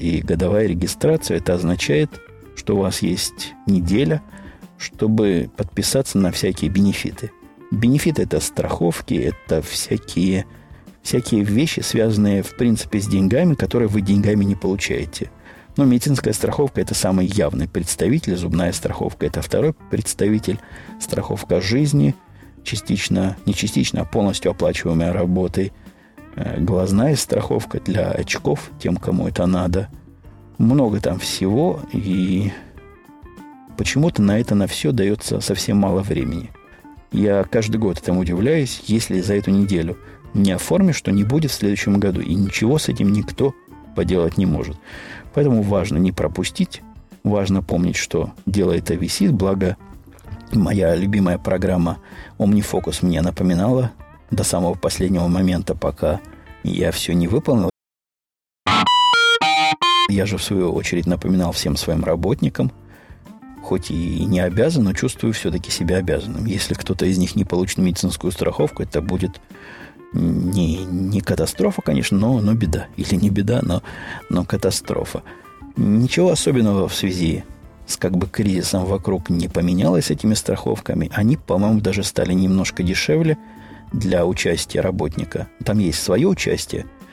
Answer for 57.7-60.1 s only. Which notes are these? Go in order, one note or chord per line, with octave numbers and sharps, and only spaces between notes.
F#2 A3
B5
A#4
D#4 G5
F4